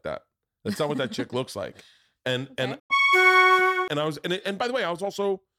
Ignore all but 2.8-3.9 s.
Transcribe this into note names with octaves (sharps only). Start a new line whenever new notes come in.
C#6
F#4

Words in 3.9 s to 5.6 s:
and I was and and by the way, I was also